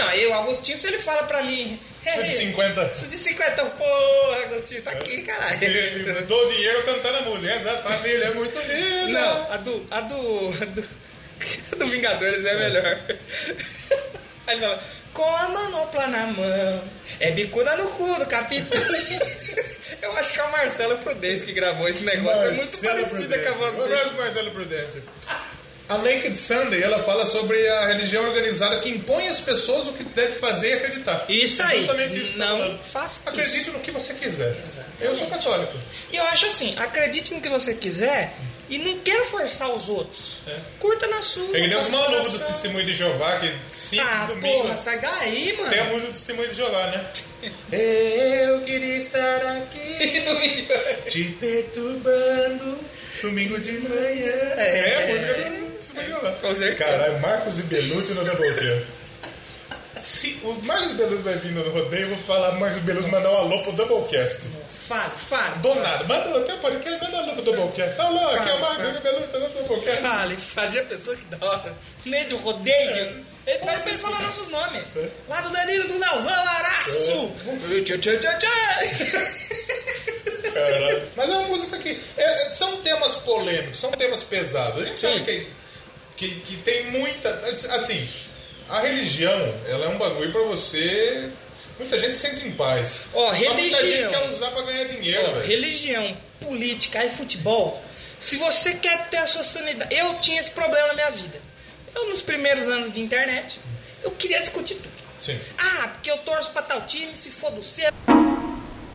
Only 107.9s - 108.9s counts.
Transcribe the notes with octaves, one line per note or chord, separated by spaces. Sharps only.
A#3 B3 C#4 D#4 E4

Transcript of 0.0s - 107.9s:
Não, eu, Agostinho, se ele fala pra mim. Preciso de "Hey, 50. Preciso de 50, porra, Agostinho, tá aqui, caralho. Ele dou dinheiro cantando a música. Essa família é muito linda. Não, a do. A do. A do, a do Vingadores é melhor. Aí ele fala, com a manopla na mão, é bicuda no cu do capitão. Eu acho que é o Marcelo Prudence que gravou esse negócio. é muito Marcelo parecida com a voz Prudente. Dele. abraço pro Marcelo Prudente. A Naked Sunday, ela fala sobre a religião organizada que impõe às pessoas o que deve fazer e acreditar. Isso É aí. Justamente isso que eu tô Não faça Acredite isso. no que você quiser. Exatamente. Eu sou católico. E eu acho assim, acredite no que você quiser e não quero forçar os outros. Curta na sua. É que nem os faça malucos do. Testemunho de Jeová, que cinco Ah, domingos porra, sai daí, mano. tem a música do Testemunho de Jeová, né? Eu queria estar aqui te perturbando domingo de manhã. É, a música do Testemunho de Jeová. Com certeza. Caralho, Marcos e Belucci no Doublecast. Se o Marcos Belucci vai vir no rodeio, eu vou falar Marcos Belucci mandar um alô pro Doublecast. Fala, fala. Do nada, manda até podcast, manda alô pro Doublecast. Alô, aqui é o Marcos fala. Belucci, no Doublecast. Fale, fale a pessoa que da hora. Meio do rodeio. Ele vai pra ele falar nossos nomes. É. Lá do Danilo, do Leozão, Araço. Tchau, tchau, tchau, tchau. Caralho. Mas é uma música que. é- são temas polêmicos, são temas pesados. A gente Sim. sabe que, que, que tem muita. Assim, a religião, ela é um bagulho pra você. Muita gente sente em paz. Ó, Mas muita gente religião. quer usar pra ganhar dinheiro, velho. religião, política e futebol. Se você quer ter a sua sanidade. Eu tinha esse problema na minha vida. Eu, nos primeiros anos de internet, eu queria discutir tudo. Sim. Ah, porque eu torço pra tal time, se for do seu.